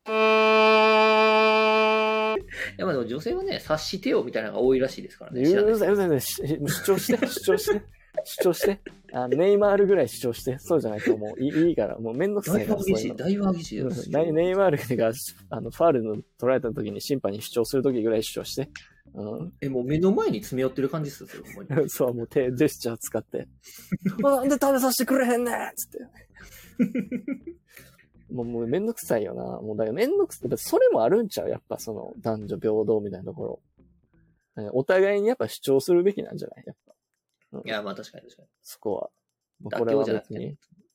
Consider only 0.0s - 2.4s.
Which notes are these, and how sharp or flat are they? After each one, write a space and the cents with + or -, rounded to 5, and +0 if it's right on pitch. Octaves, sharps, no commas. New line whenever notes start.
A3 -15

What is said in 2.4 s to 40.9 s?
や、まあでも女性はね、察してよみたいなのが多いらしいですからね。うるさい、うるさい、主張して、主張して。主張して。あネイマールぐらい主張して。そうじゃないともういいいいから。もうめんどくさだいいから。ぶ激しい、だいぶ激しい。ネイマールが、あの、ファールの取られた時に審判に主張する時ぐらい主張して。うえ、もう目の前に詰め寄ってる感じですよ、ほんまに。ん。そう、もう手、ジェスチャー使って。あなんで食べさせてくれへんねんつって。もう、もうめんどくさいよな。もうだからめんどくさい。それもあるんちゃう？やっぱその、男女平等みたいなところ。お互いにやっぱ主張するべきなんじゃない？やっぱ。いや、まあ確かに確かに。そこは。まあこれは別に。